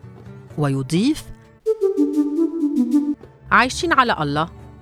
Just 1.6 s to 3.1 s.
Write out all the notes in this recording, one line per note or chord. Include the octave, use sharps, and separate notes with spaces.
A4
G4
D4
D4
E4
D4
B3
D4